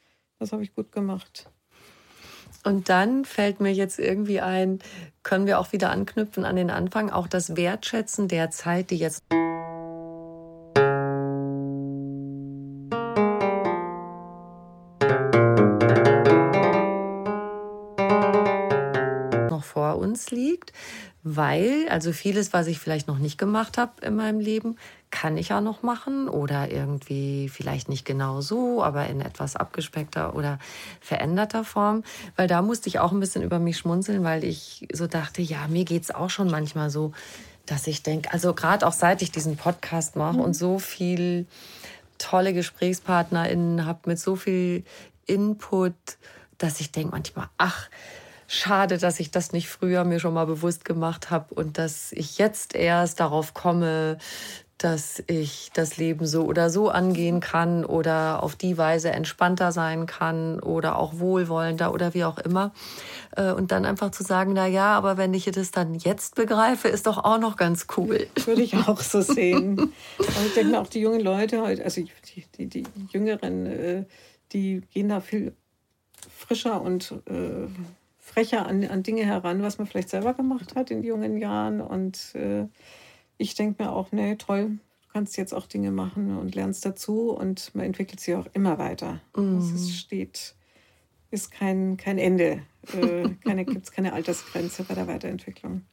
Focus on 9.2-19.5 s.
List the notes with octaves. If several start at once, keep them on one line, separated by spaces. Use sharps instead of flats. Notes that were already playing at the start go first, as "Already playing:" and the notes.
E3
C#3
A#3
G#3
G3
F3
C#3
C3
A#2
G#2
A#2
C3
A#2
C#3
C#3 E3
G3
F3
G3
G#3
G3
G#3
G3
G#3
G3
C#3
C3
A#2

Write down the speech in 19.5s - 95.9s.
noch vor uns liegt, weil also vieles, was ich vielleicht noch nicht gemacht habe in meinem Leben, kann ich ja noch machen oder irgendwie vielleicht nicht genau so, aber in etwas abgespeckter oder veränderter Form, weil da musste ich auch ein bisschen über mich schmunzeln, weil ich so dachte, ja, mir geht's auch schon manchmal so, dass ich denke, also gerade auch seit ich diesen Podcast mache mhm. und so viel tolle GesprächspartnerInnen habe mit so viel Input, dass ich denke manchmal, ach, schade, dass ich das nicht früher mir schon mal bewusst gemacht habe und dass ich jetzt erst darauf komme, dass ich das Leben so oder so angehen kann oder auf die Weise entspannter sein kann oder auch wohlwollender oder wie auch immer. Äh, und dann einfach zu sagen, na ja, aber wenn ich das dann jetzt begreife, ist doch auch noch ganz cool. Würde ich auch so sehen. Und ich denke auch die jungen Leute heute, also die, die, die Jüngeren, äh, die gehen da viel frischer und äh, frecher an, an Dinge heran, was man vielleicht selber gemacht hat in jungen Jahren. Und äh, ich denke mir auch, nee, toll, du kannst jetzt auch Dinge machen und lernst dazu und man entwickelt sich auch immer weiter. Mhm. Es steht, ist kein, kein Ende. Äh, keine, Gibt es keine Altersgrenze bei der Weiterentwicklung.